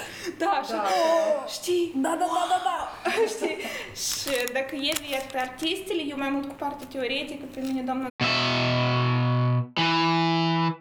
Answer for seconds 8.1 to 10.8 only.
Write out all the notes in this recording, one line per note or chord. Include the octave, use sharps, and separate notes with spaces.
B2 E5
E3